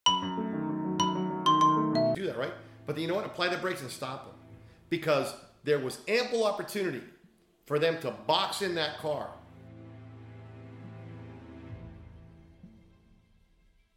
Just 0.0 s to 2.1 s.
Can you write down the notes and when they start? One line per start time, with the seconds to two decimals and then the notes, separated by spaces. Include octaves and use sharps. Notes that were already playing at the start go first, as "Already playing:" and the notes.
0.06 F#2 B5
0.22 F#2
0.37 A3
0.53 D#3
0.69 F#2
0.85 F#3
0.99 F#2 B5
1.15 F#3
1.30 F#3
1.46 D#3 C6
1.61 D#3 C6
1.76 A3
1.93 B2 E5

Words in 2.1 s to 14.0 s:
do that, right? But you know what? Apply the brakes and stop them because there was ample opportunity for them to box in that car.